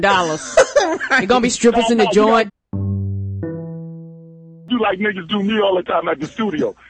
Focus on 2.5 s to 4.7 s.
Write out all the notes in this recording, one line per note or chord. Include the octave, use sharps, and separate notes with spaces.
G2
E3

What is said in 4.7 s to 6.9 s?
do like niggas do me all the time at the studio.